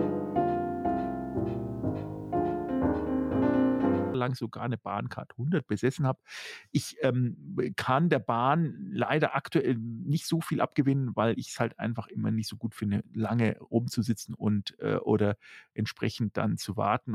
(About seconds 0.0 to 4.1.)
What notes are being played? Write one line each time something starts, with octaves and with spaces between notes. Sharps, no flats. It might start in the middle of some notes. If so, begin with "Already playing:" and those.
Already playing: G1 G2 D3 F3 G#3 D#4
F2 D3 G3 A#3 F4
C2 C3 F3 G#3 F4
C2 A#2 G3
G#1 G#2 D#3
D2 D3 F3 G#3 F4
C4
D#2 D#3 G#3 D4
C4
A#1 A#2 G#3 C4
D4
C4
G2 F3 G#3 C4